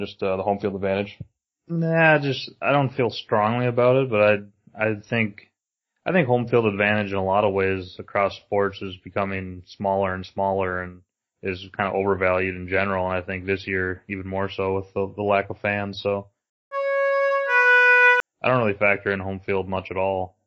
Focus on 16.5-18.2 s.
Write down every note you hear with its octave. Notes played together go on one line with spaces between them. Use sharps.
C#5
B4